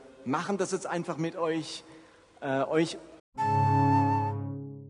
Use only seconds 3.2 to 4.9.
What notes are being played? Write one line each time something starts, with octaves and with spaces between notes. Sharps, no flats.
G#2 C#3 A5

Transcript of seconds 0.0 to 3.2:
machen das jetzt einfach mit euch, äh, euch